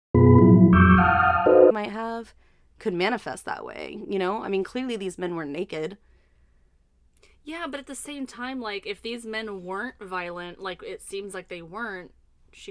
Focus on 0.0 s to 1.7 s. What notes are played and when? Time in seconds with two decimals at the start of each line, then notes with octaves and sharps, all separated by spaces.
0.15 F#2 B2 B3 F4 G#4 B5
0.38 A2 F3 F#3 E4
0.73 F2 F#3 C#6 D6 E6 G6
0.98 F5 F#5 A5 D#6 F6
1.46 D#4 F#4 A4 B4 C5 D#5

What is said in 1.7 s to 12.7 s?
might have could manifest that way, you know? I mean, clearly these men were naked. Yeah, but at the same time, like if these men weren't violent, like it seems like they weren't, she